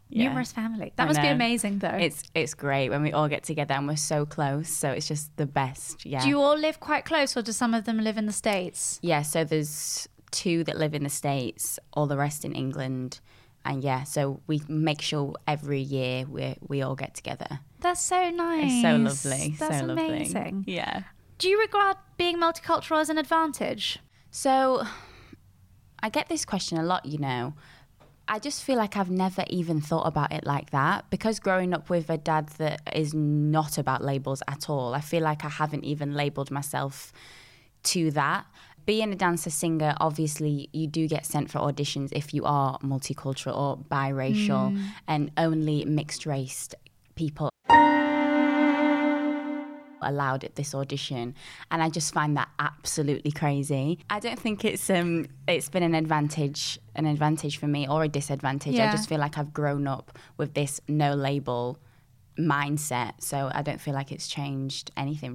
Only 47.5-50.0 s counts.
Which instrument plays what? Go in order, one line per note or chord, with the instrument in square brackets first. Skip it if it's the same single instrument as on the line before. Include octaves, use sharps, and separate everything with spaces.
[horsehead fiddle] C4 D4 [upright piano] A#5 A#6